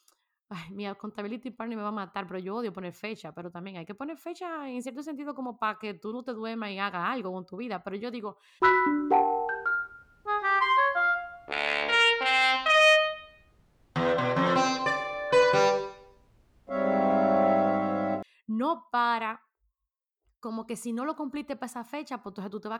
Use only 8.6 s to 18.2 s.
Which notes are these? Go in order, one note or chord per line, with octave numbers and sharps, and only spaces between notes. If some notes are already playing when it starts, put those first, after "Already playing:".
F#4 B5 E6 F#6 B6
D4
G4 A#4 F#5 G5 A5
G6
F6
G#4
G4
C6
C#5
F5
D2
A#4
C4
D#5
E2
B2
F2
C4
D5
B4
G3
G#2 G3 C4 C#5 E5 F5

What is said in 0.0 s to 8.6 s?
ay, mi accountability partner me va a matar, pero yo odio poner fecha, pero también hay que poner fecha en cierto sentido como para que tú no te duermas y hagas algo con tu vida, pero yo digo,